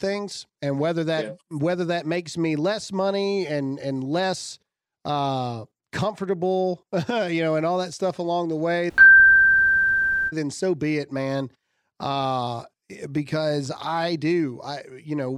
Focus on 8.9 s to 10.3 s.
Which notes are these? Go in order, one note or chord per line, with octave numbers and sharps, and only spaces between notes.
G6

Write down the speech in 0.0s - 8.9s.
things, and whether that yeah. whether that makes me less money and and less uh, comfortable, you know, and all that stuff along the way,